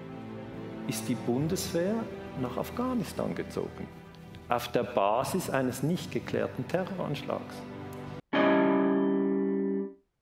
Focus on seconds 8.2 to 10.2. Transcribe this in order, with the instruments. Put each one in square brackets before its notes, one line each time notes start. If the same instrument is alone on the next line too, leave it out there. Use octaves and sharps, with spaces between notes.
[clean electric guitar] G3 C#4 E4 D5 D#5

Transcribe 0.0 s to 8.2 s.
ist die Bundeswehr nach Afghanistan gezogen, auf der Basis eines nicht geklärten Terroranschlags.